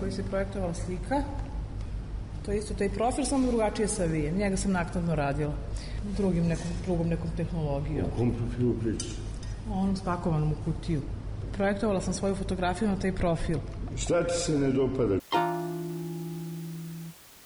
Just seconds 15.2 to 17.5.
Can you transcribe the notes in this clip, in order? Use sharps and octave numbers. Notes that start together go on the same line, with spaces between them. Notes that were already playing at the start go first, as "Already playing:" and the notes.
E3 D4 F4 A#5 C6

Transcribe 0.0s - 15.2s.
kojoj se projektovala slika, to je isto taj profil, samo drugačije sa vijem. Njega sam naknadno radila drugim nekom, drugom nekom tehnologijom. O kom profilu pričaš? Onom spakovanom u kutiju. Projektovala sam svoju fotografiju na taj profil. Šta ti se ne dopada